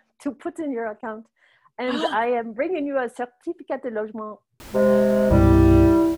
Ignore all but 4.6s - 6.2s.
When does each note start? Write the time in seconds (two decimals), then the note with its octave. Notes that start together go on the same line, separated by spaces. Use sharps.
4.74 C3 G#3
5.31 C2 G2 B2 G3 E4